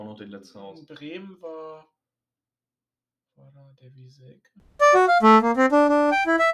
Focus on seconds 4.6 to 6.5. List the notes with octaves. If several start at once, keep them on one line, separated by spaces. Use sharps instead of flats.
D5
F#4
F5
A3
A#3
C4
D4
D4
G5
E4
E5